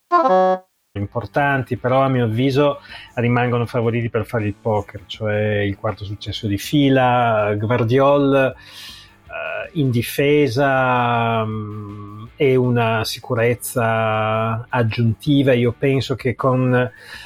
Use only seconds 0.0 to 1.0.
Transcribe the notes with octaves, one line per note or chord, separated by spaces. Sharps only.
F4
E4
C4
F#3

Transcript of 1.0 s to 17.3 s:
importanti, però a mio avviso rimangono favoriti per fare il poker, cioè il quarto successo di fila, Guardiol eh, in difesa um, e una sicurezza aggiuntiva. Io penso che con